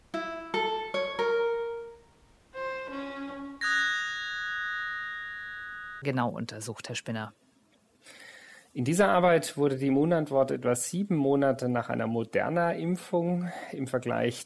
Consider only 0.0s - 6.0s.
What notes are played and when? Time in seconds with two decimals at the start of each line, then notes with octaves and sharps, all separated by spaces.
0.14 E4
0.54 A4
0.94 C#5
1.19 A#4
2.55 C5
2.90 C#4
3.61 D#6 F#6 G#6 A#6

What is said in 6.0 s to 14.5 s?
genau untersucht, Herr Spinner? In dieser Arbeit wurde die Immunantwort etwa sieben Monate nach einer Moderna-Impfung im Vergleich